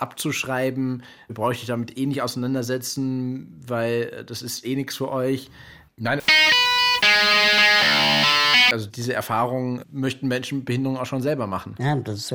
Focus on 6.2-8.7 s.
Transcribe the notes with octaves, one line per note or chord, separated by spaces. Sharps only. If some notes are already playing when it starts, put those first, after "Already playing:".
D#4
B4
G#3
G#3
D2
D3
B3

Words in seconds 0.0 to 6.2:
abzuschreiben, bräuchte ich damit eh nicht auseinandersetzen, weil das ist eh nichts für euch. Nein,